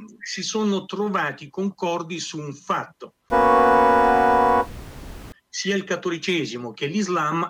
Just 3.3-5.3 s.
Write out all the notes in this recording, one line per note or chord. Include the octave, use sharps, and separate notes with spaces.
A#3 B3 C#4 F#4 B4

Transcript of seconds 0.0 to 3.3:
si sono trovati concordi su un fatto,